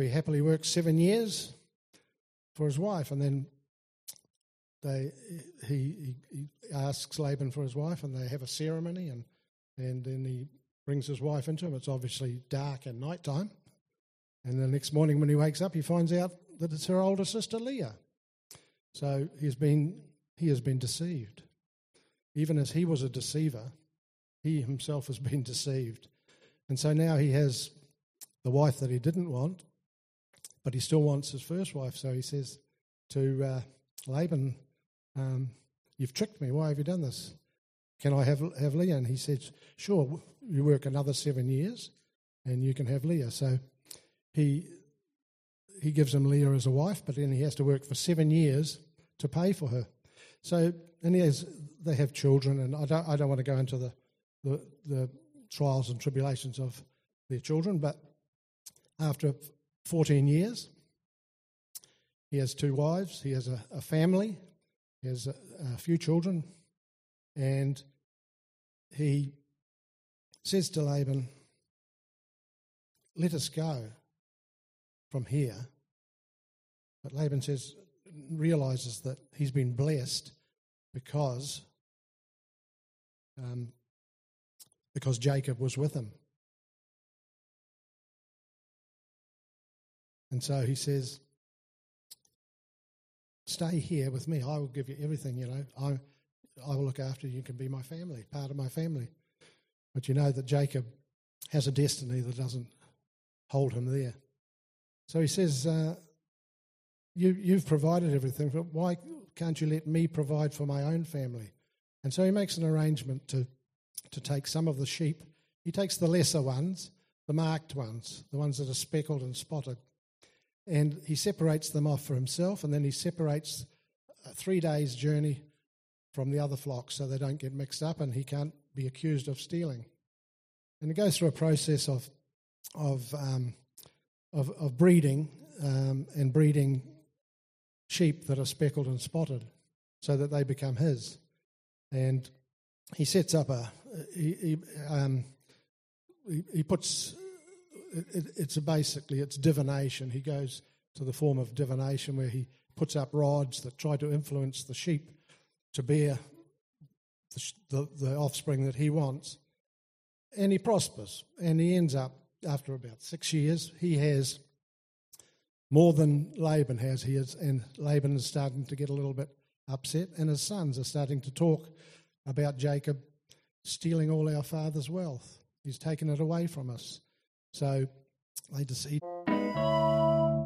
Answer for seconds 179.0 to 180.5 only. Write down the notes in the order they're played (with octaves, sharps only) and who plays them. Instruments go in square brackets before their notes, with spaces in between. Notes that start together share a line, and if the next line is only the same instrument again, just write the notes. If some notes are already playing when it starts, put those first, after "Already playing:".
[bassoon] F3
[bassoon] G2 [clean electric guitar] G#3 B3 D#4 [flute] B5
[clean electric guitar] D2 C#5 [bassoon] E4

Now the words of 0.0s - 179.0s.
he happily works seven years for his wife, and then they he, he, asks Laban for his wife, and they have a ceremony, and and then he brings his wife into him. It's obviously dark and nighttime, and the next morning when he wakes up, he finds out that it's her older sister Leah. So he's been he has been deceived, even as he was a deceiver. He himself has been deceived, and so now he has the wife that he didn't want, but he still wants his first wife. So he says to uh, Laban, um, You've tricked me. Why have you done this? Can I have, have Leah? And he said, Sure, you work another seven years and you can have Leah. So he, he gives him Leah as a wife, but then he has to work for seven years to pay for her. So, and he has, they have children, and I don't, I don't want to go into the, the, the trials and tribulations of their children, but after 14 years. He has two wives, he has a, a family, has a, a few children, and he says to Laban, Let us go from here. But Laban says, realizes that he's been blessed because um, because Jacob was with him. And so he says, Stay here with me. I will give you everything, you know. I, I will look after you. You can be my family, part of my family. But you know that Jacob has a destiny that doesn't hold him there. So he says, uh, you, You've provided everything, but why can't you let me provide for my own family? And so he makes an arrangement to, to take some of the sheep. He takes the lesser ones, the marked ones, the ones that are speckled and spotted, and he separates them off for himself, and then he separates a three days' journey from the other flocks so they don't get mixed up and he can't be accused of stealing. And he goes through a process of, of, um, of, of, breeding um, and breeding sheep that are speckled and spotted so that they become his. And he sets up a, he, he, um, he, he puts it, it's basically it's divination. He goes to the form of divination where he puts up rods that try to influence the sheep to bear the, the, the offspring that he wants, and he prospers. And he ends up after about six years, he has more than Laban has. He is, and Laban is starting to get a little bit upset, and his sons are starting to talk about Jacob stealing all our father's wealth. He's taken it away from us. So he